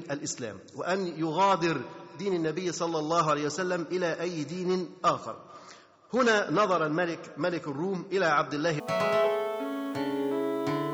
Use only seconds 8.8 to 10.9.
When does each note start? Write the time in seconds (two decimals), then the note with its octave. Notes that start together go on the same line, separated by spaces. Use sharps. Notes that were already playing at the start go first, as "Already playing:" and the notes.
Already playing: A3 B3
8.88 F#3 E5
9.00 G#3
9.12 A3
9.24 A4
9.60 C#4
9.95 C#3 D4
10.32 E4
10.67 D3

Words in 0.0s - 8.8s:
الإسلام وأن يغادر دين النبي صلى الله عليه وسلم إلى أي دين آخر. هنا نظر الملك ملك الروم إلى عبد الله